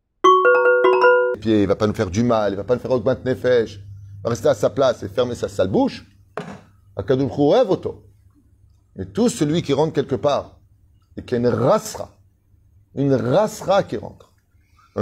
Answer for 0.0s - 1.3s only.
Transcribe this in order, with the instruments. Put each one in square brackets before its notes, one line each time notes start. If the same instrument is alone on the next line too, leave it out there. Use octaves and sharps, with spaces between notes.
[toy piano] F#4 C#6
B4
A#5
B4
F#4 B5
A#5
B4 B5